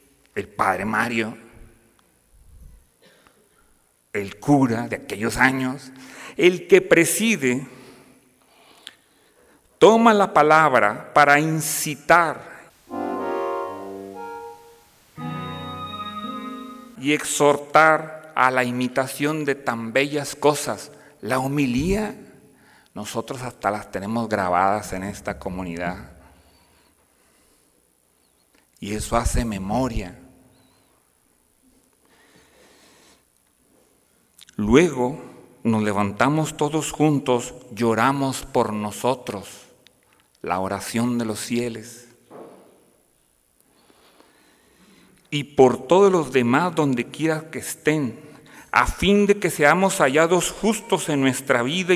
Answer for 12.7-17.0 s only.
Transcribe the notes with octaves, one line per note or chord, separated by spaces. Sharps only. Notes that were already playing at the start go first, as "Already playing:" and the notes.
G2 B3 C4 D4 F4
F4 G4 A#4 C#5 D#5
G2
A#4 G#5
F#2 D#3 B3 G#5 D#6
G#3
A#3 C4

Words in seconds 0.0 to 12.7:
el padre Mario, el cura de aquellos años, el que preside toma la palabra para incitar